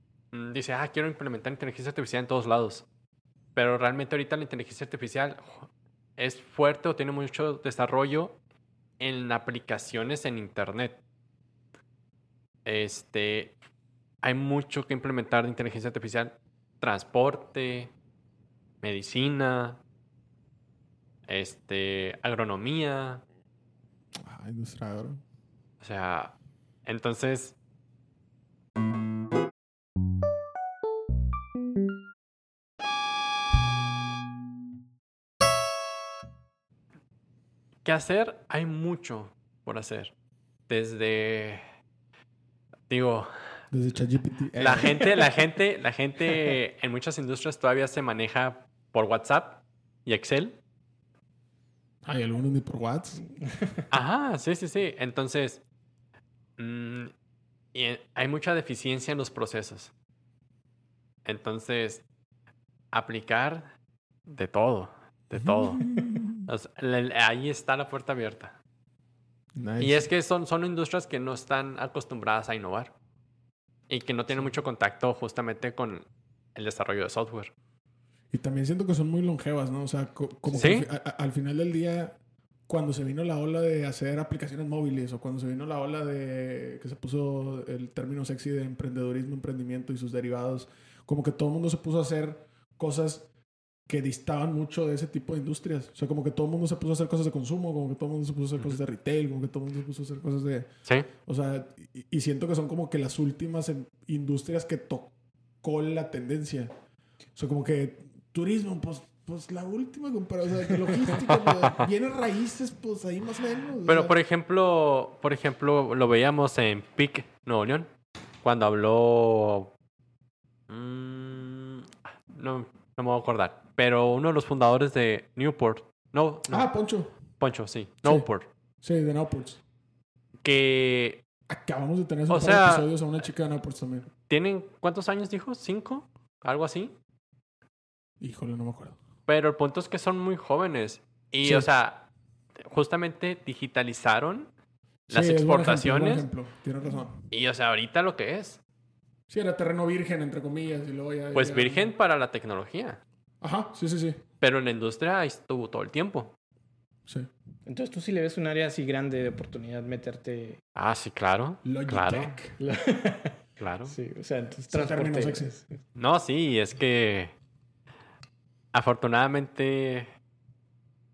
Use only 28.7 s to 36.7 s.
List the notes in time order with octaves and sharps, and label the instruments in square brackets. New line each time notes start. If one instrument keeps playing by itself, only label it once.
[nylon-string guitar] A2
A2
E3 C4 F4 F#4 G#4
[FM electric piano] F#2
D5
F#5
A4
B1
D6
B3
G3
F6
[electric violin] G#5 D6
[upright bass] B2
[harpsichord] C#5 E5